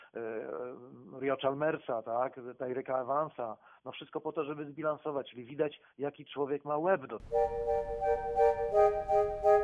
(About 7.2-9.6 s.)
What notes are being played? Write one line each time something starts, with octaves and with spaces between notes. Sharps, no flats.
A#4 D5 G5
A#4 D5 G5
A#4 D5 G5
A#4 D5 G5
G#4 D#5 G5
G#4 D#5 G5
G#4 D#5 G5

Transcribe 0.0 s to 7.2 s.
e, Rio Chalmersa, tak? Tyreeka Evansa, no wszystko po to, żeby zbilansować, czyli widać, jaki człowiek ma łeb do